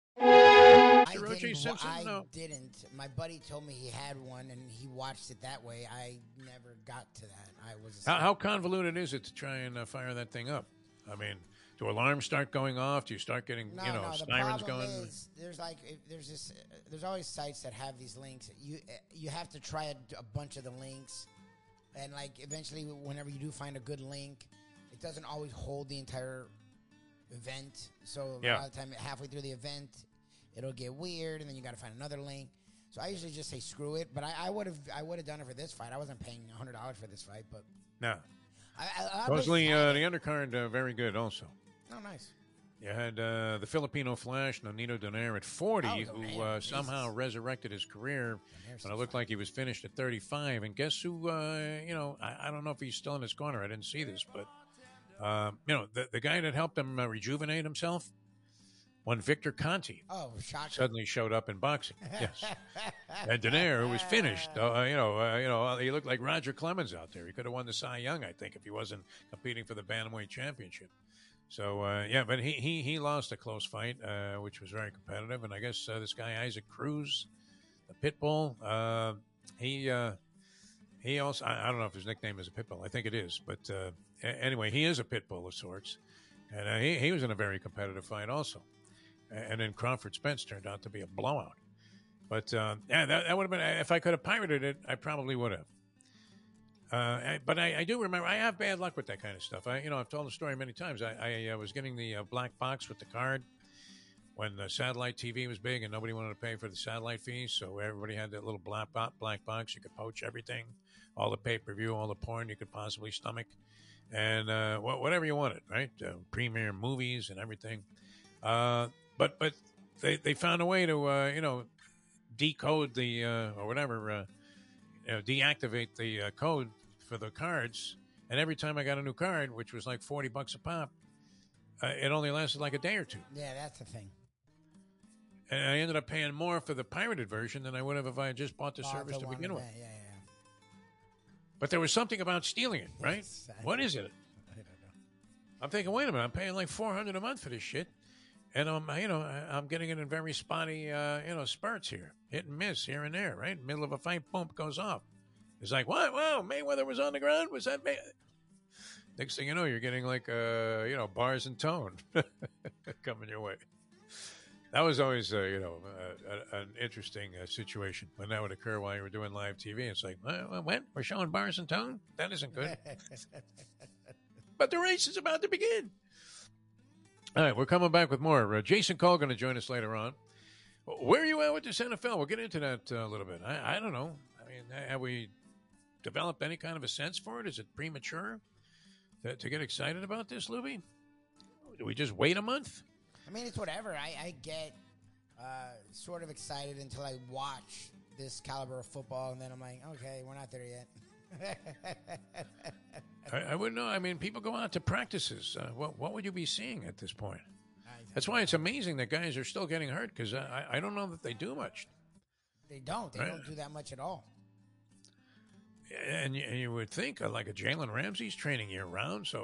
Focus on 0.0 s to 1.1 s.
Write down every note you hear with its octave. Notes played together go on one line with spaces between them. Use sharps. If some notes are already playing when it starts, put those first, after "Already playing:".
B3 G#4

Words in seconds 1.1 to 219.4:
I Roche Simpson? I no. didn't. My buddy told me he had one and he watched it that way. I never got to that. I was. How, how, convoluted is it to try and uh, fire that thing up? I mean, do alarms start going off? Do you start getting no, you know no, sirens going? Is, there's like there's this there's always sites that have these links. You you have to try a, a, bunch of the links, and like eventually, whenever you do find a good link, it doesn't always hold the entire event. So yeah. a lot of the time, halfway through the event, it'll get weird, and then you got to find another link. So I usually just say screw it. But I would have I would have done it for this fight. I wasn't paying hundred dollars for this fight, but no. I, uh, the undercard uh, very good also. Oh, nice. You had uh, the Filipino Flash, Nonito Donaire, at 40, oh, who uh, somehow resurrected his career when it looked like he was finished at 35. And guess who, uh, you know, I, I, don't know if he's still in his corner. I didn't see this, but, uh, you know, the, the guy that helped him uh, rejuvenate himself, one Victor Conte Oh. Suddenly showed up in boxing. Yes. and who was finished, uh, you know, you know, he looked like Roger Clemens out there. He could have won the Cy Young, I think, if he wasn't competing for the Bantamweight Championship. So uh, yeah, but he, he he lost a close fight, uh, which was very competitive, and I guess uh, this guy Isaac Cruz, the Pitbull, uh, he uh, he also I, I, don't know if his nickname is a Pitbull, I think it is, but uh, anyway, he is a Pitbull of sorts, and he he was in a very competitive fight also, and then Crawford Spence turned out to be a blowout, but yeah, that, that would have been if I could have pirated it, I probably would have. Uh, but I, I, do remember I have bad luck with that kind of stuff. I, you know, I've told the story many times. I, I uh, was getting the uh, black box with the card when the satellite TV was big and nobody wanted to pay for the satellite fees, so everybody had that little black black box. You could poach everything, all the pay per view, all the porn you could possibly stomach, and uh, whatever you wanted, right? Uh, premiere movies and everything. Uh, but but they they found a way to uh, you know decode the uh, or whatever. Uh, you know, deactivate the code for the cards, and every time I got a new card, which was like forty bucks a pop, uh, it only lasted like a day or two. Yeah, that's the thing. And I ended up paying more for the pirated version than I would have if I had just bought the service to begin with. Yeah, yeah, yeah. But there was something about stealing it, right? Yes, what is it? I don't know. I'm thinking, wait a minute, I'm paying like four hundred a month for this shit, and I'm, you know, I'm getting it in very spotty, uh, you know, spurts here, hit and miss here and there, right? Middle of a fight, boom, goes off. It's like, what? Wow, Mayweather was on the ground? Was that May-? Next thing you know, you're getting like, uh, you know, bars and tone coming your way. That was always, uh, you know, uh, an interesting uh, situation when that would occur while you were doing live TV. It's like, well, when? We're showing bars and tone? That isn't good. but the race is about to begin. All right, we're coming back with more. Uh, Jason Cole going to join us later on. Where are you at with this NFL? We'll get into that uh, a little bit. I, I don't know. I mean, have we developed any kind of a sense for it? Is it premature to, to get excited about this, Lubie? Do we just wait a month? I mean, it's whatever. I, I get uh, sort of excited until I watch this caliber of football, and then I'm like, okay, we're not there yet. I, I, wouldn't know. I mean, people go out to practices. Uh, what what would you be seeing at this point? That's why it's amazing that guys are still getting hurt because I, I don't know that they do much. They don't. They right? don't do that much at all. And you, and you would think uh, like a Jalen Ramsey's training year round, so